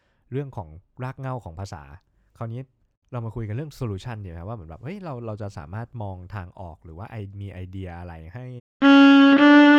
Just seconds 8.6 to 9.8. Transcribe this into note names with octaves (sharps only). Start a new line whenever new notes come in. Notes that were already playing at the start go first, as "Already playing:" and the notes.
C#4
D4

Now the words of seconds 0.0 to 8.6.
เรื่องของรากเหง้าของภาษาคราวนี้ เรามาคุยกันเรื่อง solution ดีไหมครับว่าเหมือนแบบเฮ้ยเราเราจะสามารถมองทางออกหรือว่าไอมีไอเดียอะไรให้